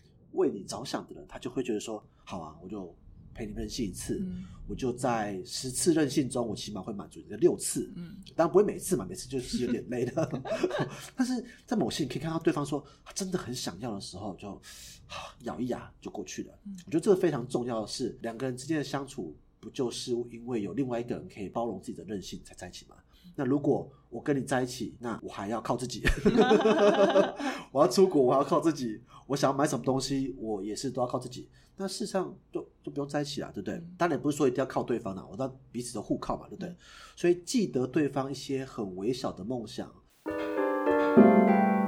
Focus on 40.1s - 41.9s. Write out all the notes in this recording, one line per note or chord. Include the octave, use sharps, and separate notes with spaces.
D#4 G#4 B4 D5
D4 G4 C5
D4 F#4 A#4 D5
G3 A3 G#4 C5 F5
F#4 B4 E5 G5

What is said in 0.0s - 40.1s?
为你着想的人，他就会觉得说：“好啊，我就陪你任性一次，嗯我就在十次任性中，我起码会满足你的六次。”嗯，当然不会每次嘛，每次就是有点累的。但是在某些你可以看到对方说他真的很想要的时候，就啊咬一牙就过去了。我觉得这个非常重要的是，两个人之间的相处，不就是因为有另外一个人可以包容自己的任性才在一起吗？那如果我跟你在一起，那我还要靠自己，我要出国，我还要靠自己，我想要买什么东西，我也是都要靠自己。那事实上就就不用在一起了，对不对？当然也不是说一定要靠对方啦，我到彼此的互靠嘛，对不对？所以记得对方一些很微小的梦想，